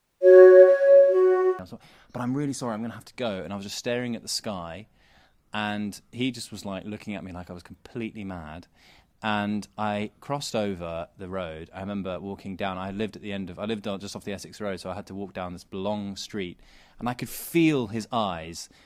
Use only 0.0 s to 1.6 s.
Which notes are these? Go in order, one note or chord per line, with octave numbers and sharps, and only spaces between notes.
F#4 C#5
C#5
F#4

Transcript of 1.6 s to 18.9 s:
I'm sorry. But I'm really sorry, I'm going to have to go. And I was just staring at the sky. And he just was like looking at me like I was completely mad. And I crossed over the road. I remember walking down. I lived at the end of, I lived just off the Essex Road, so I had to walk down this long street. And I could feel his eyes